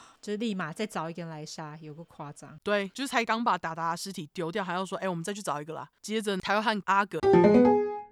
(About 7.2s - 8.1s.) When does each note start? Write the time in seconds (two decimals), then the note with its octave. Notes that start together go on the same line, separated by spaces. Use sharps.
7.23 G4
7.33 F3
7.44 G#3
7.54 B3
7.65 G#4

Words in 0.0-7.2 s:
就是立马再找一个人来杀，有个夸张。对，就是才刚把达达的尸体丢掉，还要说：“哎，我们再去找一个啦。”接着他又和阿格。